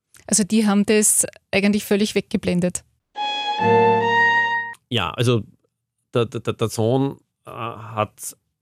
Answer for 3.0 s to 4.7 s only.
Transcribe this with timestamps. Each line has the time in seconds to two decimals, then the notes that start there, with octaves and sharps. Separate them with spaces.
3.17 G#5
3.59 A2 F#3 A#3 A5
4.02 A#5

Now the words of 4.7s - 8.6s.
Ja, also der, der, der Sohn äh, hat,